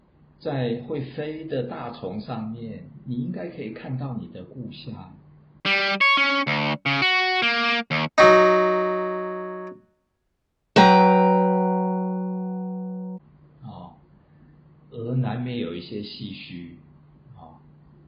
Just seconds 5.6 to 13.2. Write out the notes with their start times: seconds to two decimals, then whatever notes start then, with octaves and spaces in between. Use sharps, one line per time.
5.66 G3
6.01 C#5
6.17 C#4
6.47 D2
6.86 C#3
7.02 F#4
7.42 A#3
7.91 D#2
8.18 F#3 D#4
10.76 F#3 B4 G5 A#5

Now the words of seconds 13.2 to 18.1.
啊，而难免有一些唏嘘啊，